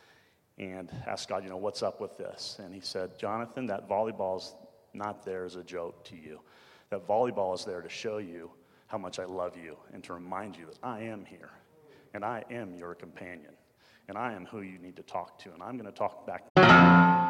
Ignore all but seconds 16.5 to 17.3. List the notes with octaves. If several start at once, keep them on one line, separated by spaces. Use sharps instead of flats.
F#3
A#2
F2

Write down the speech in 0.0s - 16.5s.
and asked God, you know, what's up with this? And he said, Jonathan, that volleyball's not there as a joke to you. That volleyball is there to show you how much I love you and to remind you that I am here and I am your companion and I am who you need to talk to and I'm going to talk back